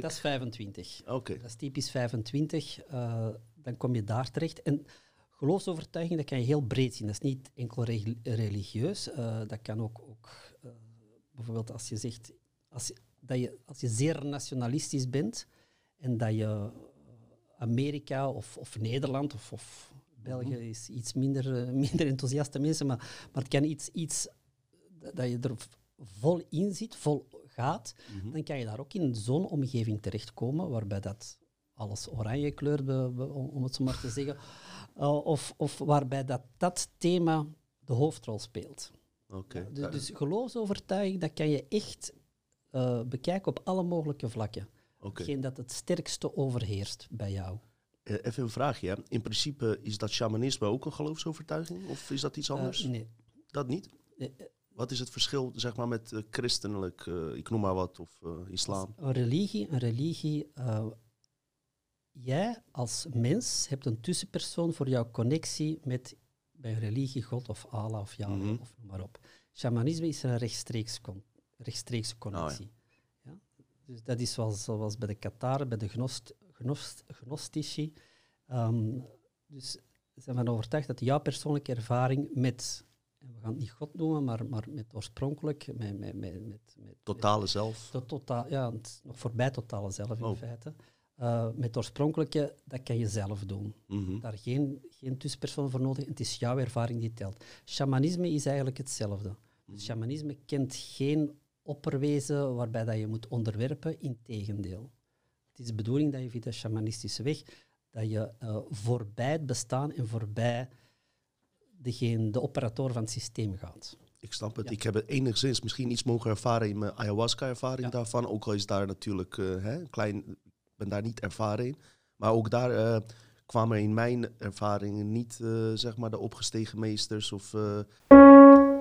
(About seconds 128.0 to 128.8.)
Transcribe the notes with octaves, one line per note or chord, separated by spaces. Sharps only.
C#4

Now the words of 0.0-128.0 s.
Dat is 25. Oké. Dat is typisch 25. Uh, dan kom je daar terecht. En Geloofsovertuiging, dat kan je heel breed zien. Dat is niet enkel religieus. Uh, dat kan ook, ook uh, bijvoorbeeld als je zegt, als je, dat je, als je zeer nationalistisch bent en dat je eh, Amerika of, of Nederland of, of België mhm. is iets minder, minder enthousiaste mensen, maar, maar het kan iets, iets dat je er vol in zit, vol gaat, mhm. dan kan je daar ook in zo'n omgeving terechtkomen waarbij dat alles oranje kleurt, om het zo maar te zeggen. Uh, of, of waarbij dat, dat thema de hoofdrol speelt. Okay. dus, dus geloofsovertuiging, dat kan je echt uh, bekijken op alle mogelijke vlakken. Okay. Geen dat het sterkste overheerst bij jou. Uh, even een vraagje. In principe is dat shamanisme ook een geloofsovertuiging? Of is dat iets anders? nee. Dat niet? Wat is het verschil zeg maar, met christelijk, ik noem maar wat, of islam? Een religie, een religie jij als mens hebt een tussenpersoon voor jouw connectie met bij religie, God of Allah of Yahweh mm of noem maar op. Shamanisme is een rechtstreeks con rechtstreekse connectie. Oh, ja. Dus dat is zoals, zoals bij de Kataren, bij de gnost, gnost, Gnostici. Um, dus ze zijn van overtuigd dat jouw persoonlijke ervaring met, en we gaan het niet God noemen, maar, maar met oorspronkelijk, met... met, met, met totale zelf? Totaal, ja, nog voorbij totale zelf in oh. feite. Uh, met oorspronkelijke, dat kan je zelf doen. Mm Daar geen, geen tussenpersoon voor nodig. Het is jouw ervaring die telt. Shamanisme is eigenlijk hetzelfde. Mm Shamanisme kent geen opperwezen waarbij dat je moet onderwerpen, integendeel. Het is de bedoeling dat je via de shamanistische weg, dat je uh, voorbij het bestaan en voorbij degene, de operator van het systeem gaat. Ik snap het. Ik heb het enigszins misschien iets mogen ervaren in mijn ayahuasca-ervaring daarvan. Ook al is daar natuurlijk uh, hè, een klein ben daar niet ervaren in. Maar ook daar uh, kwamen in mijn ervaringen niet eh, zeg maar de opgestegen meesters of eh,